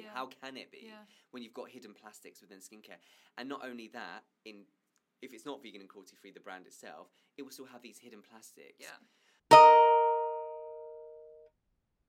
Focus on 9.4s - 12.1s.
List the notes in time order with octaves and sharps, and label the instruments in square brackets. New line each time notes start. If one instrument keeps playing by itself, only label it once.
[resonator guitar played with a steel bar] A#4 D#5